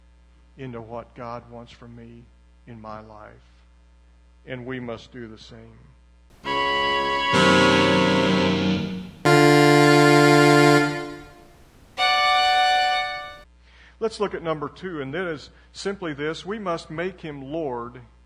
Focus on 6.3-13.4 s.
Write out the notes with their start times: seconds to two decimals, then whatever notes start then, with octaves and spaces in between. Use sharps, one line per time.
6.45 C#2 C#5 B5
7.33 F#2 C3 D#3 A#3
9.25 D3 F4
11.98 D5 F#5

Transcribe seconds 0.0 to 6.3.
into what God wants from me in my life. And we must do the same.